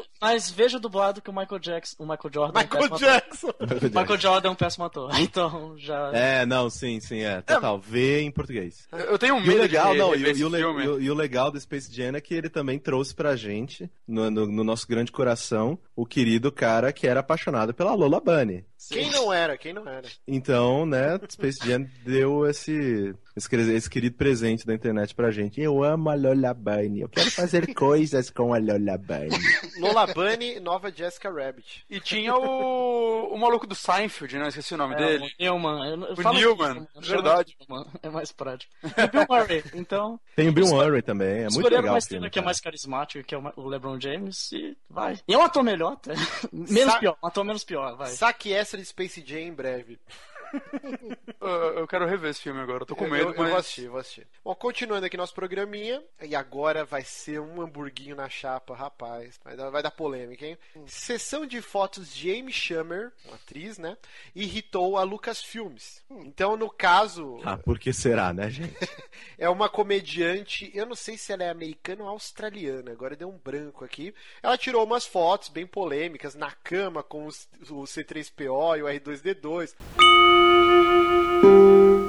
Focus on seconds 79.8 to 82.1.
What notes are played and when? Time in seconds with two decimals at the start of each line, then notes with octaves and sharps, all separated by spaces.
79.99 F4 D#6 C#7 F#7
81.43 G3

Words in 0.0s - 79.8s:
mas veja dublado que o Michael Jackson, o Michael Jordan, é um Michael Jackson! ator. Michael Jordan é um péssimo ator. Então já. É, não, sim, sim, é. Total. Vê em português. Eu tenho E o medo legal, de não, e, e o, e o- e o legal do Space Jam é que ele também trouxe pra gente, no, no- no nosso grande coração, o querido cara que era apaixonado pela Lola Bunny. Quem não era? Quem não era? Então, né, Space Jam deu esse, esse, esse querido presente da internet pra gente. Eu amo a Lola Bunny, eu quero fazer coisas com a Lola Bunny. Lola Bunny, nova Jessica Rabbit. E tinha o, o maluco do Seinfeld, né? Esqueci o nome É, dele. o Newman. Eu, eu O Newman, verdade. Newman, É mais prático. E o Bill Murray. Então, Tem o Bill Murray também, é muito escolheram legal estrela filme, que é mais carismático, que é o LeBron James, e vai. E é um ator melhor, até. Menos Sa- pior. Um ator menos pior, vai. Saque essa de Space Jam em breve. Eu, quero rever esse filme agora, eu tô com medo, eu, eu mas. vou assistir, vou assistir. Bom, continuando aqui nosso programinha, e agora vai ser um hamburguinho na chapa, rapaz. Vai dar, vai dar polêmica, hein? Sessão de fotos de Amy Schumer, uma atriz, né? Irritou a Lucasfilmes. Então, no caso, Ah, por que será, né, gente? é uma comediante, eu não sei se ela é americana ou australiana, agora deu um branco aqui. Ela tirou umas fotos bem polêmicas na cama com os- o C3PO e o R2D2,